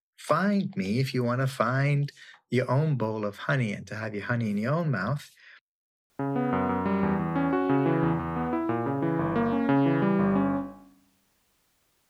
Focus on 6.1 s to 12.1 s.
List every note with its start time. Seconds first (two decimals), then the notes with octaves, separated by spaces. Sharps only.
6.19 C#3
6.36 B3
6.52 F#2
6.69 F#2
6.86 G3
7.03 E2
7.19 E2
7.36 C#4
7.53 F#4
7.69 C#3
7.86 E3
8.02 E2
8.19 E2
8.36 B3
8.53 E4
8.69 A#2
8.86 C#3
9.02 E3
9.19 G1
9.36 A#3
9.52 C#4
9.69 C#3
9.86 E3
10.02 G3
10.19 G1
10.35 C#4